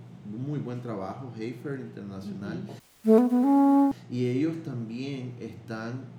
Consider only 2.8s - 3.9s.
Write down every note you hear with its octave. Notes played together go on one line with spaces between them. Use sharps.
A3
B3
B3
C#4